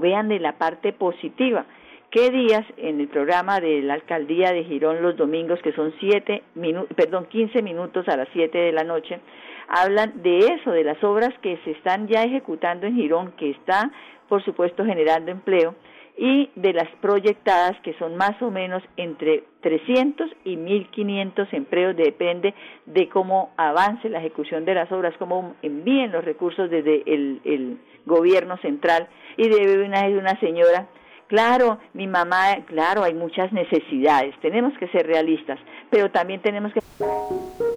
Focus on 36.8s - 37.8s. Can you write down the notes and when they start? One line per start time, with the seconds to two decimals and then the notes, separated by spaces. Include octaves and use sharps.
37.00 G#4 D#5 F#5 A#5
37.31 F#4
37.60 A#4